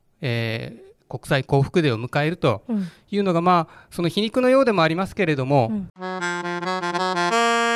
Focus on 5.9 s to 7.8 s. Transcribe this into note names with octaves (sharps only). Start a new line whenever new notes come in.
F#3
F3
F3
F3
F#3
F3
F3
F#3
F3
A#3